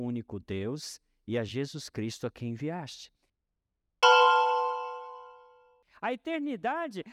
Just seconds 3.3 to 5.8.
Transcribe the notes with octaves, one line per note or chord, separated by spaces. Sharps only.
B4 F#5 A5 B5 C6 F6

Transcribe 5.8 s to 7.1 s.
A eternidade